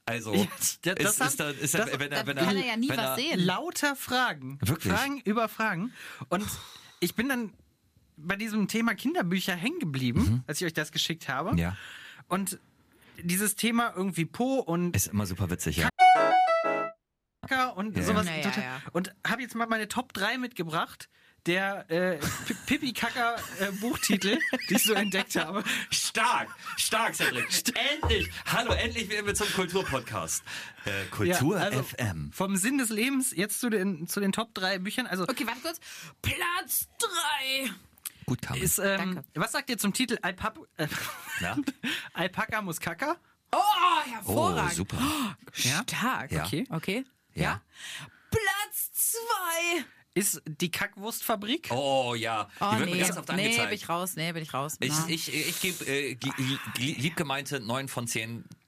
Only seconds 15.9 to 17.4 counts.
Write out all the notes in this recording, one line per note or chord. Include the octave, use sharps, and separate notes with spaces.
F#5
D#3 G#3 C#4 E4 E5
F#5
E5
D#3 G#3 C#4 E4 E5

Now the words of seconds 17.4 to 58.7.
Kacker und Ja, sowas. ja. Ja, ja, total- ja. Und habe jetzt mal meine Top 3 mitgebracht. Der äh, P- Pippi Kacker äh, Buchtitel, die ich so entdeckt habe. Stark, stark, Cedric. endlich, hallo, endlich werden wir zum Kulturpodcast. Äh, Kultur Ja, also FM. Vom Sinn des Lebens jetzt zu den, zu den Top 3 Büchern. Also Okay, warte kurz. Platz drei. Gut, Carmen. ist, ähm, Danke. was sagt ihr zum Titel Alpap äh, Ja? Alpaka muss Kacker? Oh, Oh, hervorragend. super. Ja? Stark. Ja. Okay. Okay. Ja. Ja. Platz zwei. Ist die Kackwurstfabrik? Oh ja, Oh, die wird nee. mir ganz oft nee, bin angezeigt. ich raus. Nee, bin ich raus. Ich, Na. ich, ich gebe äh, gl- gl- lieb gemeinte 9 von 10